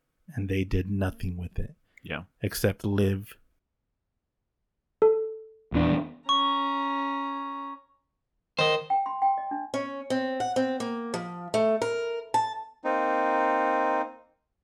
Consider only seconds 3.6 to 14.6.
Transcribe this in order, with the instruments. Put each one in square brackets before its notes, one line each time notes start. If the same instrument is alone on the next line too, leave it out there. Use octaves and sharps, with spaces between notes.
[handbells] A4
[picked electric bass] D#1 E2 D4
[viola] C#4 A#5 [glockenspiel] C#6
[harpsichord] D#3 [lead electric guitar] C5 D#5
[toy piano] G5
C6
G5
D#5
D4
[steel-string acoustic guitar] C#4
C4
F#5
C4
A#3
F3
A3
A#4
A5
[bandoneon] A#3 C4 D#4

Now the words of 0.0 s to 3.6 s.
and they did nothing with it Yeah. except live